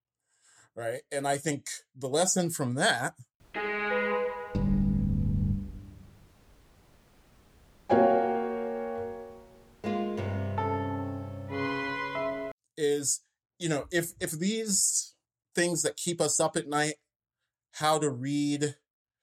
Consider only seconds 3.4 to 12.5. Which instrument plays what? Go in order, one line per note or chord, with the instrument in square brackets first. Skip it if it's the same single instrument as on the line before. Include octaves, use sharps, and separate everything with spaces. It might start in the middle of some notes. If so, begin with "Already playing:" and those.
[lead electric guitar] G#3 G#4
[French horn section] B4
[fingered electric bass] D1 G1 G2
[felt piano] A#3 F#4 C#5 F5 G5 G#5
[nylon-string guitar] G#3 A#3 F4
G2 C3
[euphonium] C#4 [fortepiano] A4
[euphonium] C#3 [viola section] B4 C6
[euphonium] C#3 [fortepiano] E5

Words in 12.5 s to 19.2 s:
is you know if if these things that keep us up at night how to read